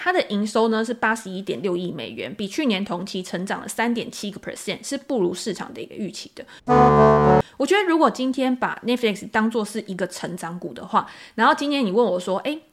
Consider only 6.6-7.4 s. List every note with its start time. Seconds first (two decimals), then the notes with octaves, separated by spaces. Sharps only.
6.68 D2 D3 B3
6.97 A3
7.25 F#3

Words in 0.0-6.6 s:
它的营收呢是八十一点六亿美元，比去年同期成长了三点七个 percent，是不如市场的一个预期的。